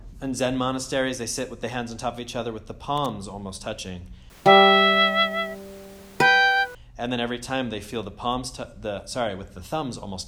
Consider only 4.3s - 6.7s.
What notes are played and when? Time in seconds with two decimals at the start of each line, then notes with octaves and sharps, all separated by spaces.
4.46 G3 E5
6.20 B4 G5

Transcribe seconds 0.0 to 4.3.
in Zen monasteries, they sit with the hands on top of each other with the palms almost touching.